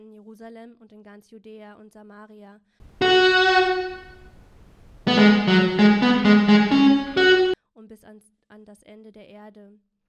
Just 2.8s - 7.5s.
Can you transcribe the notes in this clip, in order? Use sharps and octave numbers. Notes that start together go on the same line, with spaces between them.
F#4
B3
G#3
F#3
G#3
B3
G#3
G#3
C#4
F#4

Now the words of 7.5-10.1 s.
und bis ans, an das Ende der Erde.